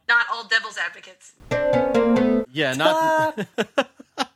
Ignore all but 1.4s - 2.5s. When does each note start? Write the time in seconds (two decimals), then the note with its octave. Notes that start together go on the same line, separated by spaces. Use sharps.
1.51 C4 D4
1.73 B3 C#4
1.94 A#3 C4
2.16 A3 B3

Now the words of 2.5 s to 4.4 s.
Yeah, not.